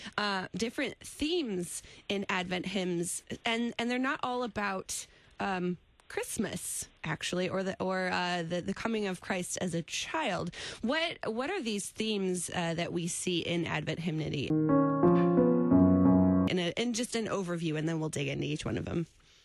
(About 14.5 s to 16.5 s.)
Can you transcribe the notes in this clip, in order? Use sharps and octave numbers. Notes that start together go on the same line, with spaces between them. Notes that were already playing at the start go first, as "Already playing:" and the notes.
Already playing: D#3
C#4
F3
B3
F#2
F#2